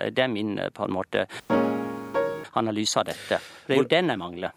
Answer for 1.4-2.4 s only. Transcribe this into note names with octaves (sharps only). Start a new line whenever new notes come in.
A#2 G#3 C#4 A#4 C#5
A#4 C#5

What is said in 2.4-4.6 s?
analyse av dette. Det er jo den jeg mangler.